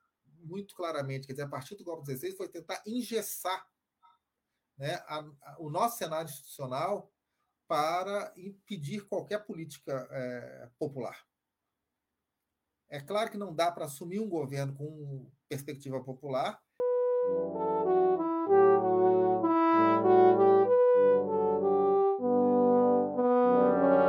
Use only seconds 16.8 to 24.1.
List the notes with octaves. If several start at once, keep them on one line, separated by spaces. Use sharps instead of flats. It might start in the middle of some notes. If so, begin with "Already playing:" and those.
Already playing: B4
F#2 E3 G3
A4
F#4
E4
A2 F#3 G4
F#4
E4
A2 G3
F#4
G4
B4
G2 D3 F#3
A4
G4
G2 D3 G3 B3
B3
F#2 D3 G3
C#4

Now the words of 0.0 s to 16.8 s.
muito claramente, quer dizer, a partir do golpe 16, foi tentar engessar né, a, a, o nosso cenário institucional para impedir qualquer política é, popular. É claro que não dá para assumir um governo com perspectiva popular